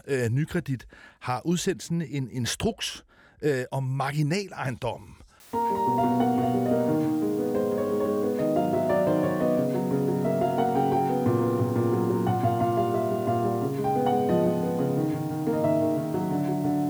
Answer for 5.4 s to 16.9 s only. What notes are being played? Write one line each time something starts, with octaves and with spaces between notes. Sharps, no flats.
A#3 A#5
G3
A#5
B2
F5
B2
A#3 F#5
B2
F5
G3
D#5
A#3
D#3
D#3
G#3
B3
G#3 C5
G#3
C#5
G#3
G#3 C#5
B3
D#3 D#5
F#3 F5
F#3 E5
F#3 D5
D#3 C5
D#3 C#5
B3 D#5
C#3
F#3
C#3
F#3
A#3 E5
F#3 F5
A#3 F#5
C#3 G5
F#3 G5
B3
A#2
B3
A#2
A#2
F#3
F#3
A#2 F#5
A#2 F5
A#2 F5
G3 F5
G3 E5
G3
A#2 F5
G3
C#3
G#3
G5
B3
F#5
G#3
F3 D#5
F3
B3
C#3
D#3
D#3
D#3
A#3
D#5
D#3 E5
D#3
D#3
F#3
D3
F#3
D3